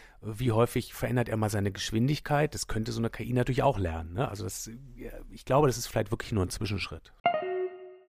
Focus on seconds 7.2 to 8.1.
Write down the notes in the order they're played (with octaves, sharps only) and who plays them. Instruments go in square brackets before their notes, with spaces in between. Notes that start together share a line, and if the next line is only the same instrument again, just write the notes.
[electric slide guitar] F5
D#5
F#4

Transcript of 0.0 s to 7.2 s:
wie häufig verändert er mal seine Geschwindigkeit. Das könnte so eine KI natürlich auch lernen. Ne? Also das, ich glaube, das ist vielleicht wirklich nur ein Zwischenschritt.